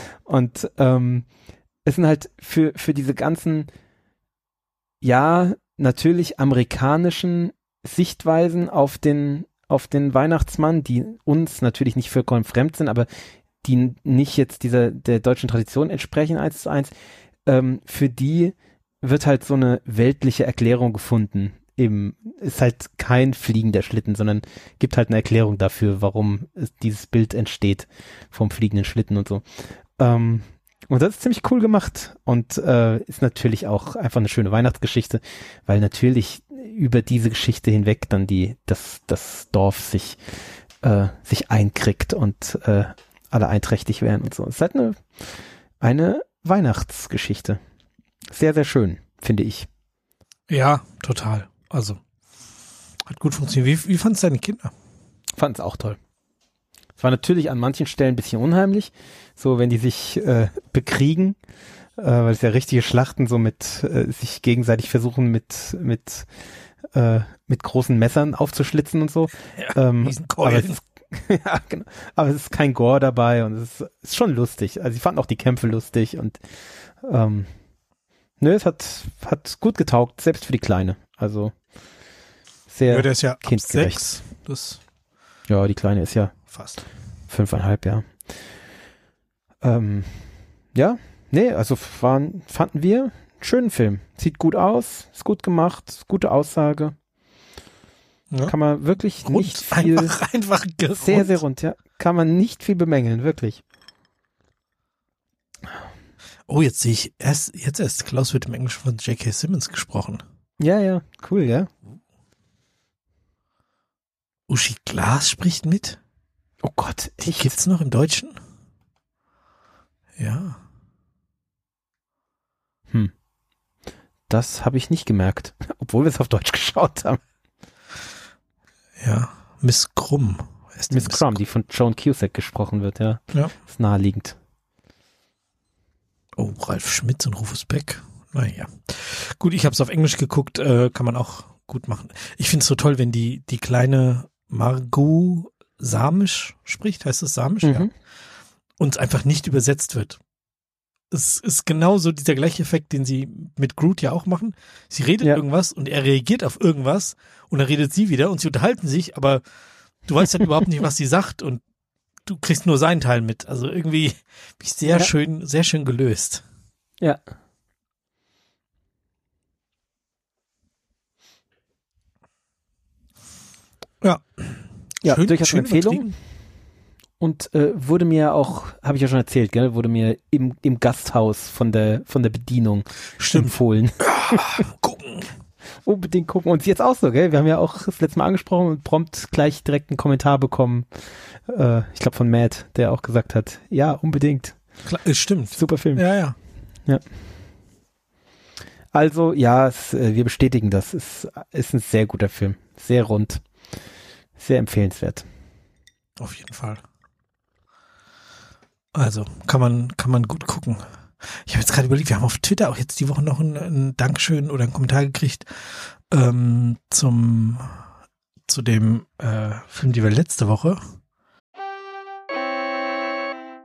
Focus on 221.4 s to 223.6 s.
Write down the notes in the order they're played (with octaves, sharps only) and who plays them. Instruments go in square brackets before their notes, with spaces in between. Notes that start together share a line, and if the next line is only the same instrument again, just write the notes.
[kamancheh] G4 G5
[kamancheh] C4 E4 [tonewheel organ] C#5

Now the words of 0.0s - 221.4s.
Und ähm, es sind halt für, für diese ganzen, ja, natürlich amerikanischen Sichtweisen auf den, auf den Weihnachtsmann, die uns natürlich nicht vollkommen fremd sind, aber die nicht jetzt dieser, der deutschen Tradition entsprechen eins zu eins, ähm, für die wird halt so eine weltliche Erklärung gefunden. Eben ist halt kein fliegender Schlitten, sondern gibt halt eine Erklärung dafür, warum es, dieses Bild entsteht vom fliegenden Schlitten und so. Ähm, und das ist ziemlich cool gemacht und äh, ist natürlich auch einfach eine schöne Weihnachtsgeschichte, weil natürlich über diese Geschichte hinweg dann die das das Dorf sich äh, sich einkriegt und äh, alle einträchtig werden und so. Es ist halt eine eine Weihnachtsgeschichte. Sehr sehr schön, finde ich. Ja, total. Also, hat gut funktioniert. Wie, wie fand's deine Kinder? Fand es auch toll. Es war natürlich an manchen Stellen ein bisschen unheimlich, so wenn die sich äh, bekriegen, äh, weil es ja richtige Schlachten so mit äh, sich gegenseitig versuchen mit mit äh, mit großen Messern aufzuschlitzen und so. Ja, Ähm, aber, es ist, ja, genau. aber es ist kein Gore dabei und es ist, ist schon lustig. Also ich fand auch die Kämpfe lustig und ähm, nö, es hat hat gut getaugt, selbst für die Kleine. Also sehr, Ja, der ist ja kindgerecht. sechs. Das ja, die Kleine ist ja fast. Fünfeinhalb, ja. Ähm, ja, nee, also waren, fanden wir einen schönen Film. Sieht gut aus, ist gut gemacht, gute Aussage. Ja. Kann man wirklich Rund, nicht viel, einfach, einfach gerund. sehr, sehr rund, ja. Kann man nicht viel bemängeln, wirklich. Oh, jetzt sehe ich erst, jetzt erst, Klaus wird im Englischen von J.K. Simmons gesprochen. Ja, ja, cool, ja. Uschi Glas spricht mit. Oh Gott, Die echt? gibt's noch im Deutschen? Ja. Hm. Das habe ich nicht gemerkt, obwohl wir es auf Deutsch geschaut haben. Ja, Miss Krumm. Ist Miss Krumm, die von Joan Cusack gesprochen wird, ja. Ja. Ist naheliegend. Oh, Ralf Schmitz und Rufus Beck. Naja. Gut, ich habe es auf Englisch geguckt, äh, kann man auch gut machen. Ich finde es so toll, wenn die, die kleine Margot Samisch spricht, heißt es Samisch? Mhm. Ja. Und einfach nicht übersetzt wird. Es ist genauso dieser gleiche Effekt, den sie mit Groot ja auch machen. Sie redet Ja. irgendwas und er reagiert auf irgendwas und dann redet sie wieder und sie unterhalten sich, aber du weißt halt überhaupt nicht, was sie sagt und du kriegst nur seinen Teil mit. Also irgendwie bin ich sehr Ja. schön, sehr schön gelöst. Ja. Ja. Ja, Schön- durchaus schön eine Empfehlung. Und äh, wurde mir auch, habe ich ja schon erzählt, gell, wurde mir im, im Gasthaus von der von der Bedienung Stimmt. empfohlen. Gucken. Unbedingt gucken. Und jetzt auch so, gell? Wir haben ja auch das letzte Mal angesprochen und prompt gleich direkt einen Kommentar bekommen. Äh, ich glaube von Matt, der auch gesagt hat, ja, unbedingt. Klar, es stimmt. Super Film. Ja, ja. Also, ja, es, äh, wir bestätigen das. Es ist ein sehr guter Film. Sehr rund. Sehr empfehlenswert. Auf jeden Fall. Also, kann man, kann man gut gucken. Ich habe jetzt gerade überlegt, wir haben auf Twitter auch jetzt die Woche noch ein, ein Dankeschön oder einen Kommentar gekriegt ähm, zum zu dem äh, Film, die wir letzte Woche.